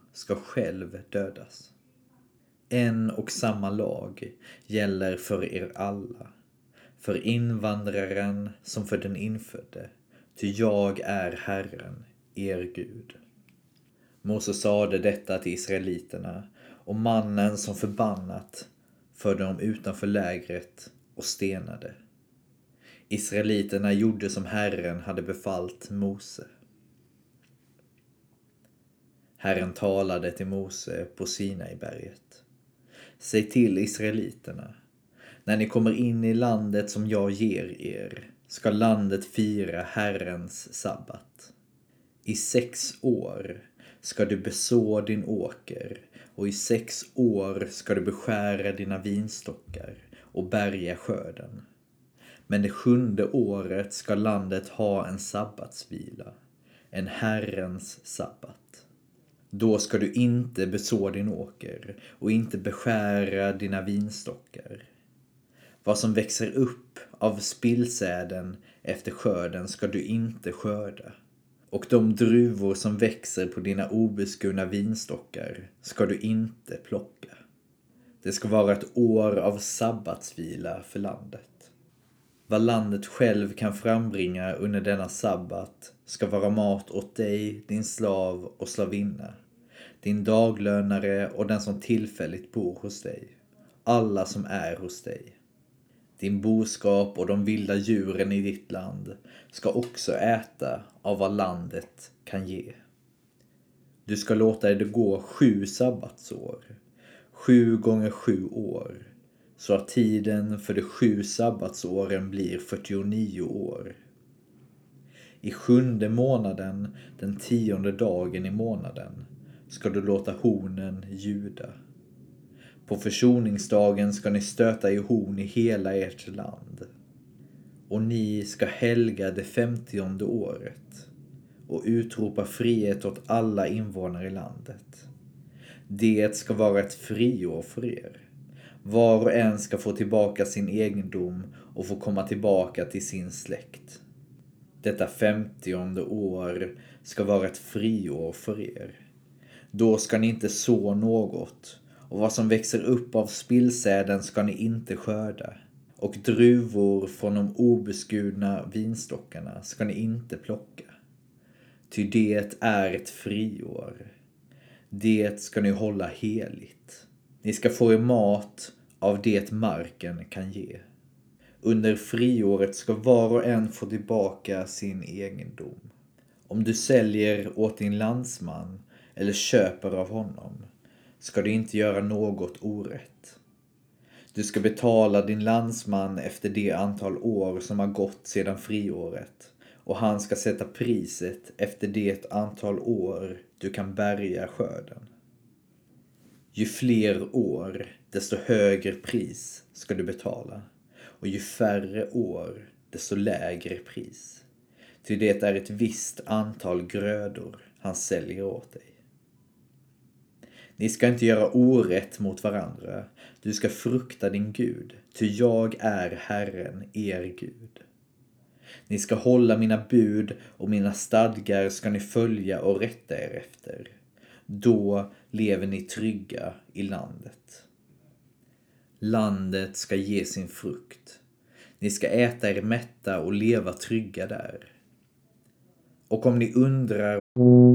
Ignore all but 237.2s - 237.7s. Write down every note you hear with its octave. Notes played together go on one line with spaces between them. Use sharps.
B2